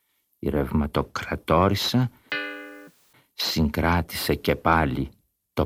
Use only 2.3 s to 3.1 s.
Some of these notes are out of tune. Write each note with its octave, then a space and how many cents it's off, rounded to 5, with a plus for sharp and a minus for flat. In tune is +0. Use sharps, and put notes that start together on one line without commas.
D4 +0 G#4 -20 B4 +45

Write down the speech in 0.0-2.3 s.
Η ρευματοκρατόρισα